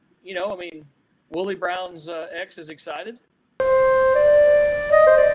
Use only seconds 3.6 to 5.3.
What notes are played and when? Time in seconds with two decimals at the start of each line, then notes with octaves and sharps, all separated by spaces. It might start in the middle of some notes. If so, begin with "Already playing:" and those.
Already playing: C5
4.15 D5
4.92 D#5
5.07 C5
5.17 D5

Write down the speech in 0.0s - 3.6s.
you know, I mean, Willie Brown's uh, ex is excited,